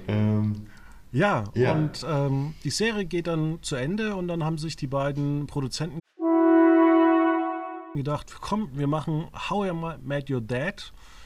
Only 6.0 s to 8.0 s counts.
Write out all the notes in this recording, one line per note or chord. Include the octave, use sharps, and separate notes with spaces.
E4 F#4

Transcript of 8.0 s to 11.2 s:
gedacht, komm, wir machen How I Met Your Dad.